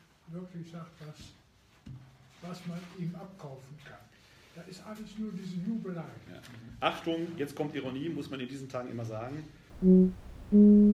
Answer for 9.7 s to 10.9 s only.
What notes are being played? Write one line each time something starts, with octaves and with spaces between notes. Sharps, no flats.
F#3
G#3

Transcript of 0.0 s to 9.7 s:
wirklich sagt, was, was man ihm abkaufen kann. Da ist alles nur diese Jubelei. Ja. Achtung, jetzt kommt Ironie, muss man in diesen Tagen immer sagen.